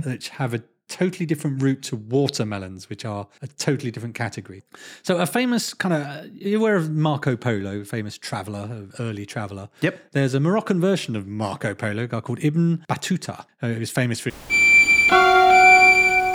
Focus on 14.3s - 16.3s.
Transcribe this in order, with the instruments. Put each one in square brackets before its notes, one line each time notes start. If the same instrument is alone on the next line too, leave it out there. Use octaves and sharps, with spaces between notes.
[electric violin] D7
[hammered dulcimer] F#4 [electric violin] F5
[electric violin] D7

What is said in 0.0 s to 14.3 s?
which have a totally different route to watermelons, which are a totally different category. So, a famous kind of, you're aware of Marco Polo, famous traveler, early traveler. Yep. There's a Moroccan version of Marco Polo, a guy called Ibn Battuta, who's famous for